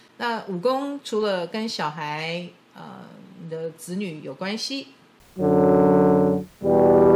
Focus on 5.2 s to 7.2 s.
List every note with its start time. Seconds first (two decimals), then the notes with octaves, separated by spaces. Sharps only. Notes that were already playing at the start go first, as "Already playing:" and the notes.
5.38 F#2 D3 F#3
6.63 E2 B2 G3